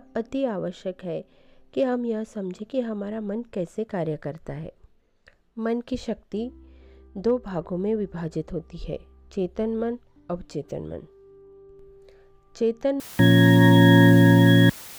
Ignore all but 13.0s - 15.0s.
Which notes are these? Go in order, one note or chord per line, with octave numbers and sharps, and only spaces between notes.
A#2 F3 C#4 A#5 G#6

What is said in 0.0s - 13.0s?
अति आवश्यक है कि हम यह समझें कि हमारा मन कैसे कार्य करता है। मन की शक्ति दो भागों में विभाजित होती है, चेतन मन, अवचेतन मन। चेतन